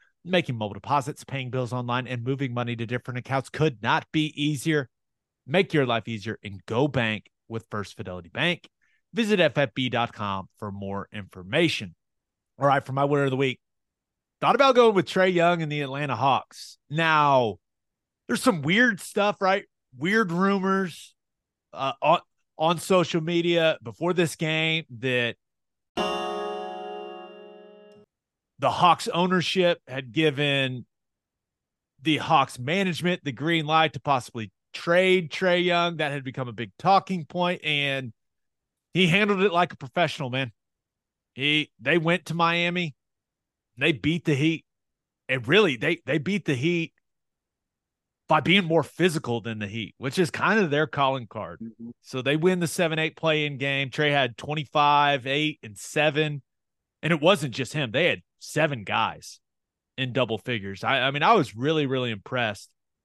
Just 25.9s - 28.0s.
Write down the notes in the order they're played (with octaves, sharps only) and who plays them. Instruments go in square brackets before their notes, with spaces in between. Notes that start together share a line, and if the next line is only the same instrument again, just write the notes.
[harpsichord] F#3 G#3 [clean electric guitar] F4 F#4 G#4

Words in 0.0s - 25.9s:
Making mobile deposits, paying bills online, and moving money to different accounts could not be easier. Make your life easier and go bank with First Fidelity Bank. Visit ffb.com for more information. All right, for my winner of the week, thought about going with Trae Young and the Atlanta Hawks. Now, there's some weird stuff, right? Weird rumors uh, on on social media before this game that